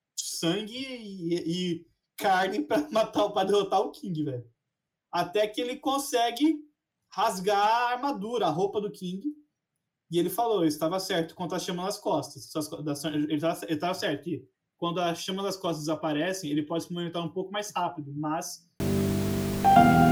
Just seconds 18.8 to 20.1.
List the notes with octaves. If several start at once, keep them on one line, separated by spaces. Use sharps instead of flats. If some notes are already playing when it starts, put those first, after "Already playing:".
Already playing: G1 G2 E3
G5
E1 E2 C3 E3 F5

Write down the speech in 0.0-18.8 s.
sangue e, e carne pra matar, para derrotar o King, velho. Até que ele consegue rasgar a armadura, a roupa do King. E ele falou, estava certo quanto a chama nas costas. Ele estava certo que quando a chama das costas desaparecem, ele pode se movimentar um pouco mais rápido, mas